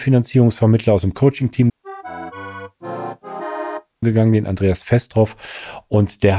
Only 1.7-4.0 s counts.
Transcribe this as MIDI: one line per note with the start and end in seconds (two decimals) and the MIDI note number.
1.86 2.00 67
2.04 2.29 41
2.04 2.29 64
2.04 2.29 78
2.32 2.65 43
2.32 2.65 71
2.32 2.65 85
2.32 2.65 90
2.83 3.12 46
2.83 3.12 50
2.83 3.12 53
2.83 3.12 54
2.83 3.12 60
2.83 3.12 65
3.24 3.39 48
3.24 3.39 53
3.24 3.39 56
3.24 3.39 60
3.24 3.39 68
3.40 3.77 63
3.40 3.77 65
3.40 3.77 68
3.40 3.77 75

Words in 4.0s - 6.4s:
gegangen, den Andreas Festroff. Und der